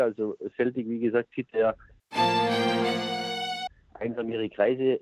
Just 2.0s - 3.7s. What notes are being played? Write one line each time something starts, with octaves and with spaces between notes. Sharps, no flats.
A2 F3 A#3 A5
G5
F#5